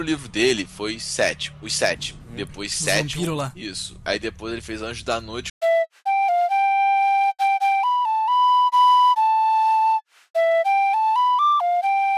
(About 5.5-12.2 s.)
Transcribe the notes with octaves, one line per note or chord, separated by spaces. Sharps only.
E5
G5
F5
G5
G5
G5
B5
A5
B5
B5
A5
E5
G5
A5
B5
D6
F5
G5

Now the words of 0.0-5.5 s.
livro dele foi Sete, os Sete. Depois Os Sete. vampiros lá. Isso. Aí depois ele fez Anjo da Noite